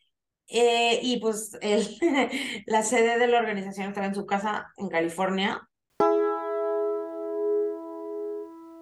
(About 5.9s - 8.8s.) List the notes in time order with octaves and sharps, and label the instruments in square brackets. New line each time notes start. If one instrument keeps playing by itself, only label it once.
[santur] E4 [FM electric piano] G#4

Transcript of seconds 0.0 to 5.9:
Eh, y pues la sede de la organización estaba en su casa en California.